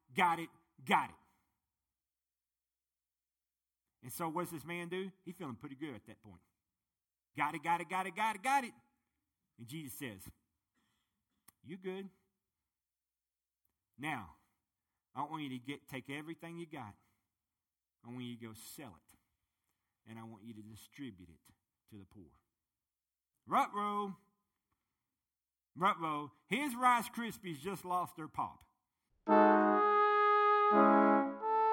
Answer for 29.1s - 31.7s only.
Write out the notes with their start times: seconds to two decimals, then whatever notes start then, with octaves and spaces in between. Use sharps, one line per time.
29.27 G#3 D#4 F#4 A4
29.63 G#4
30.71 G#3 C#4 E4
31.42 A4